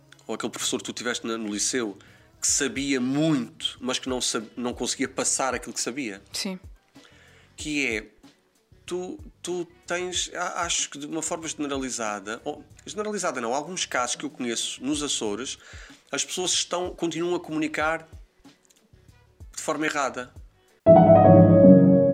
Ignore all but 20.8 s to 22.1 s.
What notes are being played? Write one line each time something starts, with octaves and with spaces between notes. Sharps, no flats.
A#1 G#2 E3 E5
F#5
E5
D#5
A#1 G#2 E3 C#5
F#2 C#3 E3 A#3 C#4